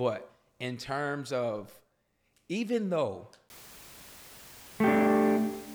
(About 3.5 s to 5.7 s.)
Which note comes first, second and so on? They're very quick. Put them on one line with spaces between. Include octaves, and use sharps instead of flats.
A3 G4 D4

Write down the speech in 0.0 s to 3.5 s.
But in terms of, even though,